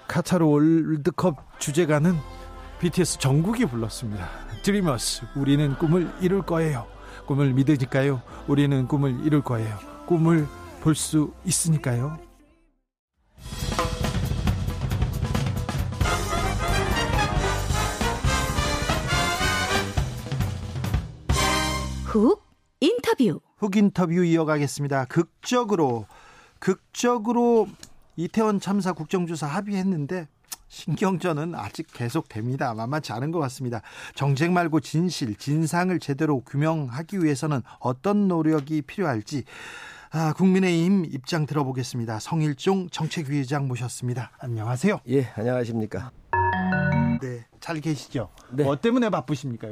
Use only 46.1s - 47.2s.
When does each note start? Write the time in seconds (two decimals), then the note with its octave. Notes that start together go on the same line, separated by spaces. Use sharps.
46.33 F#2
46.53 F#3
46.72 D3
46.92 A#3